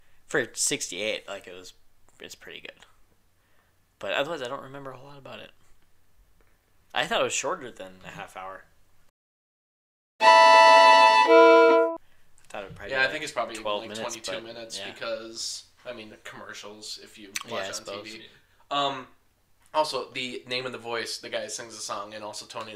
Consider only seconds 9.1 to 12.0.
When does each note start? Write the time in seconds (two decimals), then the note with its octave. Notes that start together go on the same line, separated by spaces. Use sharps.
10.22 E5 A5 B5
11.27 E4 A#4